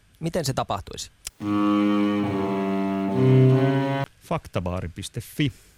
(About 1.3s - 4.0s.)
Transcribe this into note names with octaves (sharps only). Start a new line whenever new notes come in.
G#2
G2
C3
C#3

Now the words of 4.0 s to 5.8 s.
Faktabaari.fi